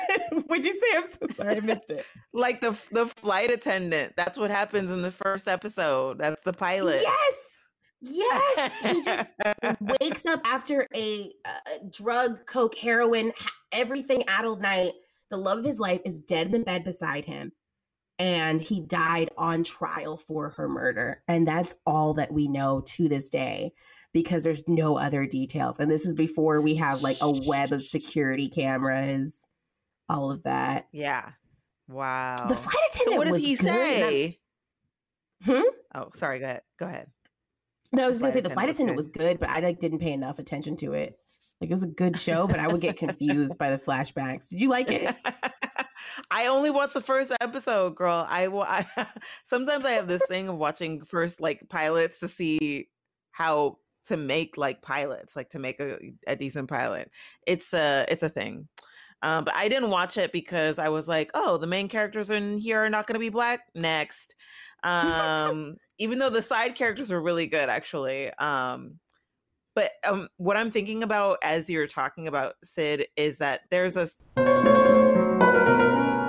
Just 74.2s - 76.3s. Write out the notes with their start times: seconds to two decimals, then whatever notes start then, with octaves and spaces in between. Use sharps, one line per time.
74.36 B2 C5
74.46 C#5
74.56 C5
74.63 A3 C#5
74.75 C5
74.85 A3 C#5
74.94 C5
75.15 F#3
75.40 F#3 B4
75.54 A#4
75.66 B2 A#4
75.80 A#4
75.93 C#4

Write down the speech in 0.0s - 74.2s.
Would you say? I'm so sorry, I missed it. like the the flight attendant. That's what happens in the first episode. That's the pilot. Yes, Yes, he just wakes up after a, a drug, coke, heroin, everything addled night. The love of his life is dead in the bed beside him, and he died on trial for her murder. And that's all that we know to this day because there's no other details. And this is before we have like a web of security cameras, all of that. Yeah. Wow. The flight attendant. So what does he say? Hmm. Oh, sorry. Go ahead. Go ahead. No, I was gonna say the flight attendant was good, but I like didn't pay enough attention to it. Like it was a good show, but I would get confused by the flashbacks. Did you like it? I only watched the first episode, girl. I, I sometimes I have this thing of watching first like pilots to see how to make like pilots, like to make a, a decent pilot. It's a it's a thing. Um, but I didn't watch it because I was like, oh, the main characters in here are not going to be black. Next, um, even though the side characters were really good, actually. Um, but um, what I'm thinking about as you're talking about Sid is that there's a